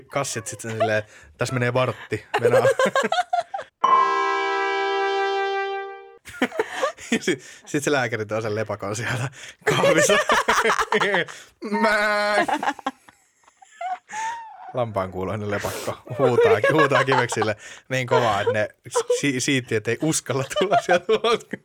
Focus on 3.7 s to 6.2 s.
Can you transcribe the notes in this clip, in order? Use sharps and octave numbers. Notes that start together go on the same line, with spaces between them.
E4 G4 A#4 C6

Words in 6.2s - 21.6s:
Sitten sit se lääkäri tuo sen lepakon siellä kahvissa. Mä. Lampaan kuuloinen lepakko huutaa, huutaa kiveksille niin kovaa, että ne si- siittiöt ei uskalla tulla sieltä ulos.